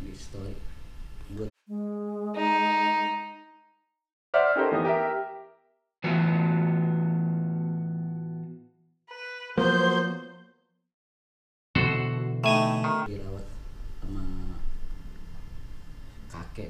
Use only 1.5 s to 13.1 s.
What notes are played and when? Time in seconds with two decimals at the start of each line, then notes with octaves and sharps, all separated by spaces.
1.68 G#3
2.36 D#4
4.34 C5 D5 E5 F#5 F6
4.56 C#4 D#4 G4 A4 A#4 C5
4.72 E3 B3 D#4 D#5
4.85 G4 A#4 E5
6.04 A2 E3 B3 F4 F#4
9.10 B4
9.58 F3 F#3 A#3 B3 C5 G6
11.75 B2 D3 E3 F#4 A4 C5
12.44 A2 A3 D#4 G#5
12.84 D#3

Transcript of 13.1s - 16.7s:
dirawat sama kakek